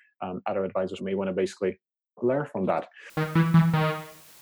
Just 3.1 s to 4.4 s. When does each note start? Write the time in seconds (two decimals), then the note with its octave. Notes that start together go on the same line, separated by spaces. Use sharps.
3.17 D#3
3.35 E3
3.54 E3
3.73 D#3